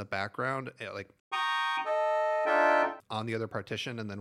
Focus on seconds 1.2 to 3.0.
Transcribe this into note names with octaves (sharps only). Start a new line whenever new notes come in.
G5 A#5 C#6 D#6
A4 D#5
D4 D#4 F4 A4 E5 G5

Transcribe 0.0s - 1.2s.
the background, uh, like